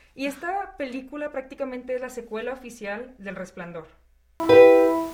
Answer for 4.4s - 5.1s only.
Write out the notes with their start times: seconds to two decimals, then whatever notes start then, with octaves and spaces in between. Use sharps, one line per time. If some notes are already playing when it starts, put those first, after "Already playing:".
Already playing: E4
4.49 G4 B4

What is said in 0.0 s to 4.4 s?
Y esta película prácticamente es la secuela oficial del Resplandor.